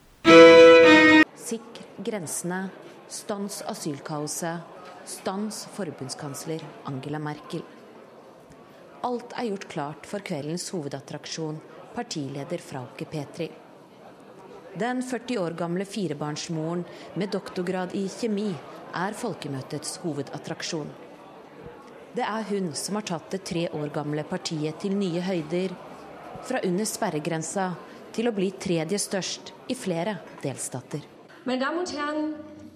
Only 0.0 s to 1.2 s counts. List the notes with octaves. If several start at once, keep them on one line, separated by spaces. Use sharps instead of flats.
E4 B4
D#4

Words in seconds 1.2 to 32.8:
Sikr grensene. Stans asylkaoset. Stans forbundskansler Angela Merkel. Alt er gjort klart for kveldens hovedattraksjon, partileder Frauke Petri. Den 40 år gamle firebarnsmoren med doktorgrad i kjemi er folkemøtets hovedattraksjon. Det er hun som har tatt det tre år gamle partiet til nye høyder. Fra under sperregrensa til å bli tredje størst i flere delstater. Meine Damen und Herren,